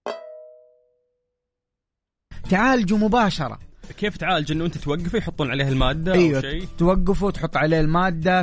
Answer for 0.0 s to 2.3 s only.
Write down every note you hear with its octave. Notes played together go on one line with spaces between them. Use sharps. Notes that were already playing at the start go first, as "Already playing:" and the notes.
B4 D#5 E5